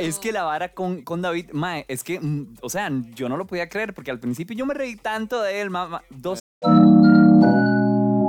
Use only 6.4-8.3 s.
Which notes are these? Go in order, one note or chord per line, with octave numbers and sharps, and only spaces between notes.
E3 G3 A#3 D#4 E6
F6
B2 G#3 C#4 F#6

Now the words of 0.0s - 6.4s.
Es que la vara con, con David, mae, es que, mm, o sea, yo no lo podía creer porque al principio yo me reí tanto de él, ma- ma- dos